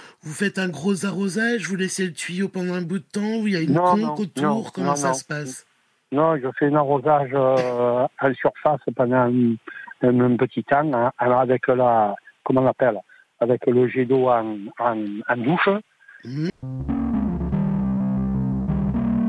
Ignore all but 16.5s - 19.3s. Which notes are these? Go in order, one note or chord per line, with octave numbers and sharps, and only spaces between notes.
C3
C#2
A#3 C#4
C#2
C#2 G#3 C4
F3
C#2
F3
C3
D#3 G3
C2
C3
C3
C2
C3
C2
C#2 D#3 G3
C3
G3 A#3
C#2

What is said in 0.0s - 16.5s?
vous faites un gros arrosage? Vous laissez le tuyau pendant un bout de temps? Ou il y a une Non, conque non, autour? non, Comment non, ça non. se passe? Non, je fais un arrosage euh, en surface pendant un, un- un petit temps, hein, avec la, comment on l'appelle, avec le jet d'eau en, en, en douche, Mhm.